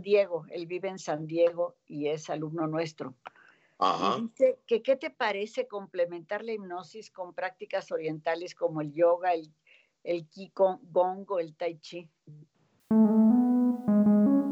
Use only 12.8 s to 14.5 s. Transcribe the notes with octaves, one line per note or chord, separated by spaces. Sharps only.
A3
G#3
A3
B3
G#3
G#3
C#4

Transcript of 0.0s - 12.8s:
Diego, él vive en San Diego y es alumno nuestro. Ajá. dice que qué te parece complementar la hipnosis con prácticas orientales como el yoga, el, el Qigong o el Tai Chi.